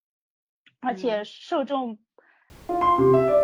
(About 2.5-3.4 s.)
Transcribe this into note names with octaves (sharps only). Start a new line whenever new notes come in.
F4
C6
C3
E5
D5